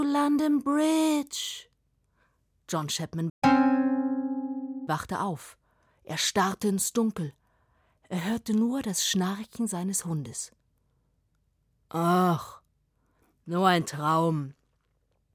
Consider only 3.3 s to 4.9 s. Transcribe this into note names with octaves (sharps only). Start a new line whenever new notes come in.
C4 C#4 G#5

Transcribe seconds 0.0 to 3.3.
London Bridge. John Chapman